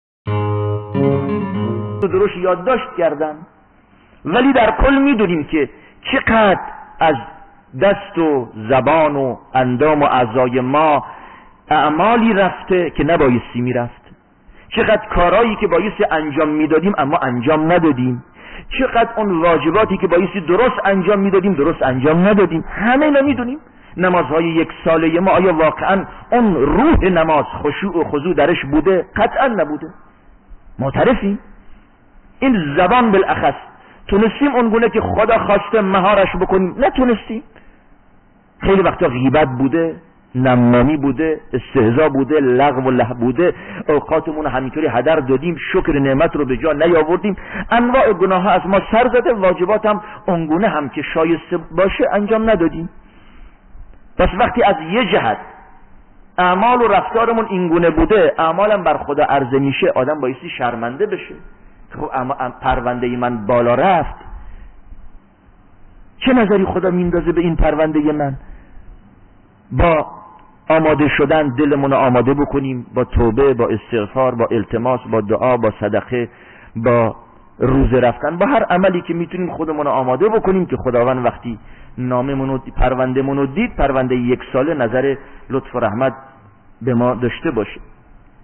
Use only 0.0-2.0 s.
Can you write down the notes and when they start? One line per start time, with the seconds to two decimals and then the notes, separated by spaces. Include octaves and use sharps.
0.27 G#2 G#3
0.95 C#3 G3
1.03 G#3
1.11 G2 G3
1.29 G#3
1.41 G3
1.54 G#2 G#3
1.63 A#2